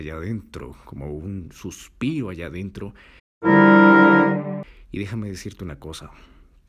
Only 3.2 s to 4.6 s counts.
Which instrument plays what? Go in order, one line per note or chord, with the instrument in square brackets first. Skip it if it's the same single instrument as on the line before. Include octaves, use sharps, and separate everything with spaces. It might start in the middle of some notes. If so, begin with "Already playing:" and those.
[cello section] D3 G3 [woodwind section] F3 E4 A#4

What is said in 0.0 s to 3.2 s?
allá adentro, como un suspiro allá adentro.